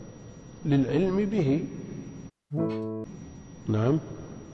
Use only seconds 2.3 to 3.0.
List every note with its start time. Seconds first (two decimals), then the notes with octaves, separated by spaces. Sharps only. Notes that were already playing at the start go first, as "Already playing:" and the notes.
2.51 D3
2.57 A2 E3 A3 E4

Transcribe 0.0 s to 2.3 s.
للعلم به.